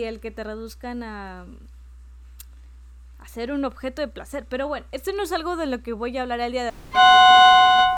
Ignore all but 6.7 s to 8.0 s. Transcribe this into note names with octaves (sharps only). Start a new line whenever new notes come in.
F#5 C6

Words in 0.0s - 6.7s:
el que te reduzcan a hacer un objeto de placer. Pero bueno, esto no es algo de lo que voy a hablar el día de